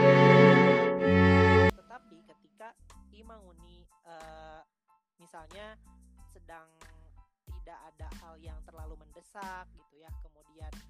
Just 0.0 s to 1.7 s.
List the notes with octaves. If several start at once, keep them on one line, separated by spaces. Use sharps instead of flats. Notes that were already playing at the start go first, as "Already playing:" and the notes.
Already playing: C#3 F#3 B3 A4 C#5
F#2 F#3 C#4 A4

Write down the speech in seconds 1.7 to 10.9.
Tetapi ketika Himanguni uh, misalnya sedang tidak ada hal yang terlalu mendesak gitu ya, kemudian